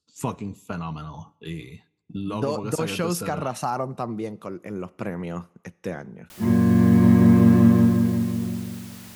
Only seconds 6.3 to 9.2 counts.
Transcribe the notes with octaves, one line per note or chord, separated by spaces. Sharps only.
F#2 A#2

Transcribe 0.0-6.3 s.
fucking phenomenal. Y loco Do- dos shows que arrasaron también con- en los premios este año.